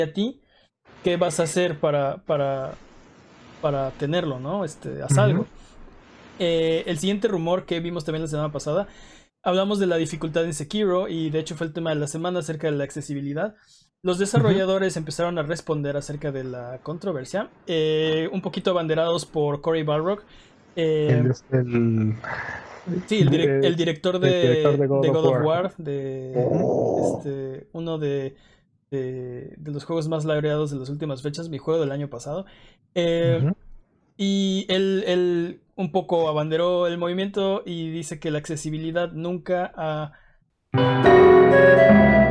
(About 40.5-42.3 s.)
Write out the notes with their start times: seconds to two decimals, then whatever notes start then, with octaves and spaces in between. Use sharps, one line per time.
40.74 C3 B4
41.03 F1 G3 F#4 G#4 F5 A#6
41.51 C#5
41.77 E5
41.89 C#2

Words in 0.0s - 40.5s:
a ti, ¿qué vas a hacer para, para, para tenerlo, no? Este, haz algo. Eh, el siguiente rumor que vimos también la semana pasada, hablamos de la dificultad en Sekiro y de hecho fue el tema de la semana acerca de la accesibilidad. Los desarrolladores empezaron a responder acerca de la controversia, eh, un poquito abanderados por Cory Balrog. Eh, el, Sí, el, director, de, God, of War, de oh. este, uno de, de, los juegos más laureados de las últimas fechas, mi juego del año pasado. Eh, y él, un poco abanderó el movimiento y dice que la accesibilidad nunca ha